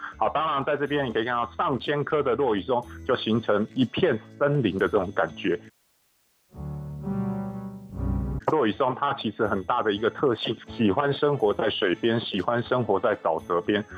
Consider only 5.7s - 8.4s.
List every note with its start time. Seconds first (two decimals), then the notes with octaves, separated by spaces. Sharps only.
6.52 D2 F#3
7.02 B2 F#3 G3
7.92 F#1 B1 F2 C#3 G3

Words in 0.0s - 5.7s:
好，当然在这边你可以看到上千棵的落羽松就形成一片森林的这种感觉。